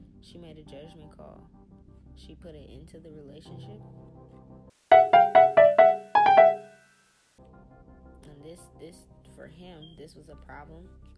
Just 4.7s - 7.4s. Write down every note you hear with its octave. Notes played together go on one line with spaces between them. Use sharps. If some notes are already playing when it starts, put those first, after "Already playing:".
E5 F#5
F5 G5
E5 F#5
D5 E5
E5 F#5
G#5
G5
E5 F#5